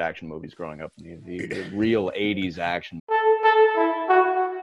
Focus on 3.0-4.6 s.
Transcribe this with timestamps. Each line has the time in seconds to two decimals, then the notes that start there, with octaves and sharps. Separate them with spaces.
3.10 A4
3.44 A4
3.76 E4
4.09 F#4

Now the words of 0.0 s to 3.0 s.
action movies growing up, the, the, the real '80s action